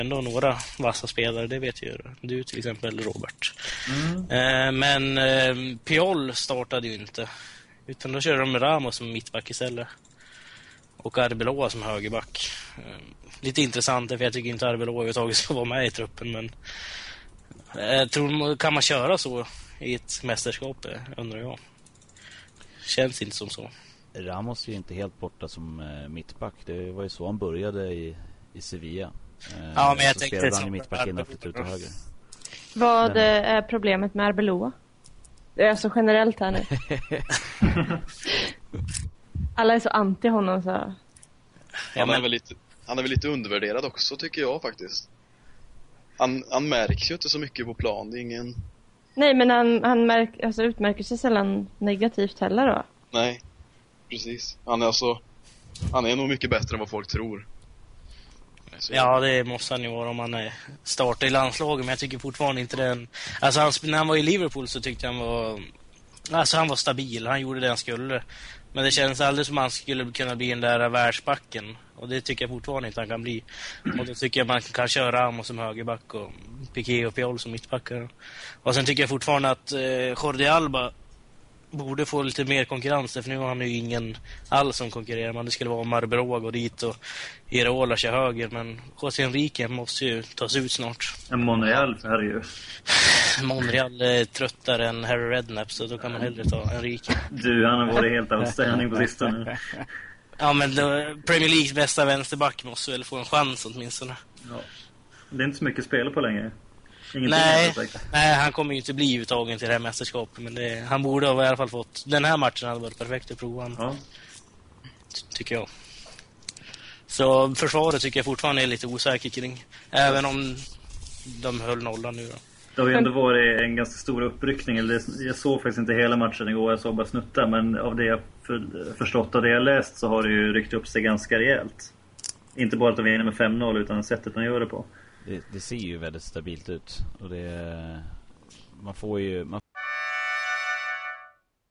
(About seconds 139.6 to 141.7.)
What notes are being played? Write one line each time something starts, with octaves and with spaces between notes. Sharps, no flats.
C#5 D5 E5 F#5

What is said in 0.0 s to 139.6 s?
ändå några vassa spelare, det vet ju du till exempel Robert. Eh, men eh, Piol startade ju inte Utan då kör de Ramos som mittback istället. Och Arbeloa som högerback. Eh, lite intressant, för jag tycker inte Arbeloa överhuvudtaget ska vara med i truppen, men... Jag tror, kan man köra så i ett mästerskap, eh, undrar jag. Känns inte som så. Ramos är ju inte helt borta som eh, mittback. Det var ju så han började i, i Sevilla. Eh, Ja, men jag så tänkte spelade han ju mittback innan flyttade ut till höger. Vad Men- eh, är problemet med Arbeloa? Det är alltså generellt här nu. Alla är så anti honom så. Ja, Han, är väl lite, han är väl lite undervärderad också tycker jag faktiskt. Han, han märks ju inte så mycket på plan. Det är ingen... Nej, men han, han märk, alltså, utmärker sig sällan negativt heller då. Nej. Precis. Han är alltså... Han är nog mycket bättre än vad folk tror. Så- ja, det måste han ju vara om han är startar i landslaget, men jag tycker fortfarande inte den... Alltså, han, när han var i Liverpool så tyckte jag han var... Alltså, han var stabil. Han gjorde det han skulle. Men det känns aldrig som han skulle kunna bli den där världsbacken. Och det tycker jag fortfarande inte han kan bli. Och då tycker jag man kan köra Ramos som högerback och Piqué och Piol som mittbackar. Och sen tycker jag fortfarande att eh, Jordi Alba borde få lite mer konkurrens, för nu har han ju ingen alls som konkurrerar. Men det skulle vara Marbroa gå dit och Irola kör höger, men José Enrique måste ju tas ut snart. En Monreal för herre ju. Monreal är tröttare än Harry Redknapp, så då kan man hellre ta Enrique. Du, han har varit helt outstanding på sistone. Ja, men då, Premier Leagues bästa vänsterback måste väl få en chans åtminstone. Ja. Det är inte så mycket spel på längre. Nej, nej, han kommer ju inte bli uttagen till det här mästerskapet, men det, han borde ha i alla fall fått... Den här matchen hade varit perfekt att prova han, Ja. ty- tycker jag. Så försvaret tycker jag fortfarande är lite osäker kring. Även om de höll nollan nu då. Det har ju ändå varit en ganska stor uppryckning. Jag såg faktiskt inte hela matchen igår, jag såg bara snuttar. Men av det jag för, förstått och det jag läst så har det ju ryckt upp sig ganska rejält. Inte bara att de vinner med 5-0 utan sättet de gör det på. Det, det ser ju väldigt stabilt ut. Och det, man, får ju, man